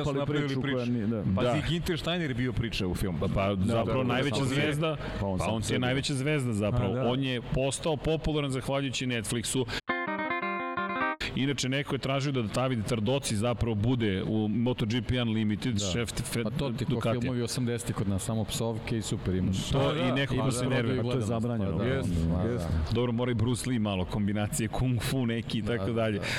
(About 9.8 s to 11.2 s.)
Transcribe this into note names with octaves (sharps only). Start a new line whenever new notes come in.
C4 F4
G3 D#4
D#4
C4
F4
G3 F4
C4
G3 F4
F4
C4
D#4 G4